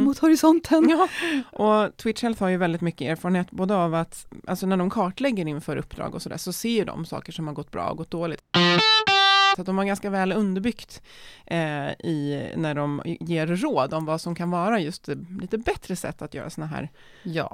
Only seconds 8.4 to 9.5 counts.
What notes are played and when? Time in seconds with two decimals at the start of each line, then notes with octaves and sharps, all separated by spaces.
8.56 F3
8.79 A4
9.08 G4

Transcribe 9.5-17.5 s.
Så att de har ganska väl underbyggt eh, i, när de ger råd om vad som kan vara just eh, lite bättre sätt att göra sådana här Ja.